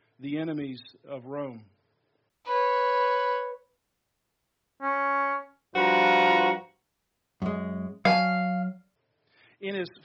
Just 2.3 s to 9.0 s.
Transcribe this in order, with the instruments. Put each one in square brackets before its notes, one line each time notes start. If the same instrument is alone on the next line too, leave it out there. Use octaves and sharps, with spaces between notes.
[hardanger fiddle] B4 C#5
[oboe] C#4
[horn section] G2 F3 F4 F#4 B4 A#5
[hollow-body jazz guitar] F#2 G#3
[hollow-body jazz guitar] F#3 G#5 A5 [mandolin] F5